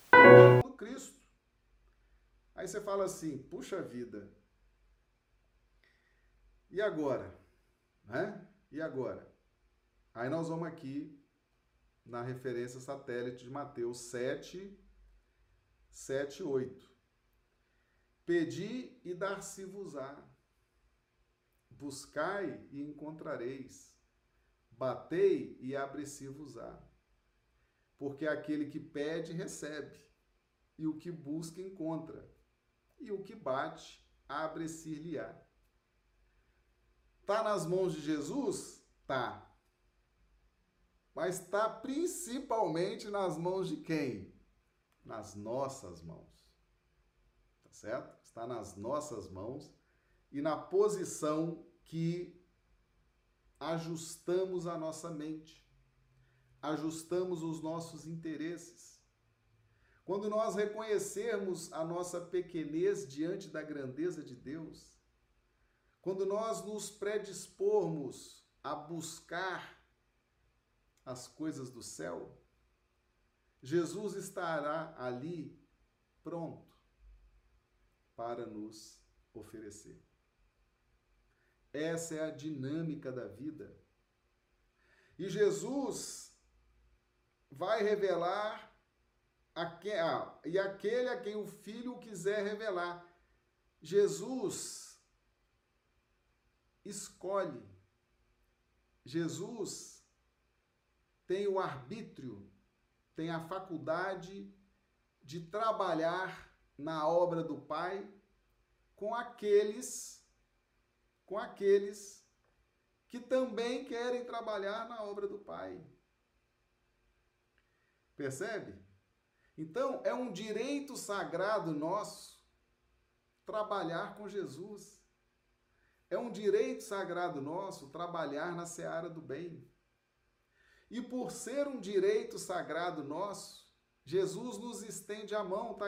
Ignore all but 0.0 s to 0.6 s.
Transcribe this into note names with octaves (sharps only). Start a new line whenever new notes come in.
B4
B2 C#5